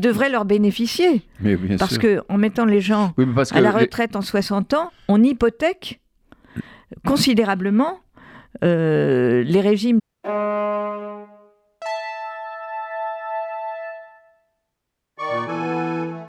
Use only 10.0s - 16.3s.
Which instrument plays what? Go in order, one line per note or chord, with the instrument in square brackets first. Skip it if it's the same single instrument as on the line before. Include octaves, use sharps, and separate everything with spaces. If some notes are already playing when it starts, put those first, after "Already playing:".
[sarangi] G#3
[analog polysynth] E5 A5
[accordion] D#3 D5 C#6
[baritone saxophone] A#2
[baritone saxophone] E3 [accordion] B3 A4 G#5
[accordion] A3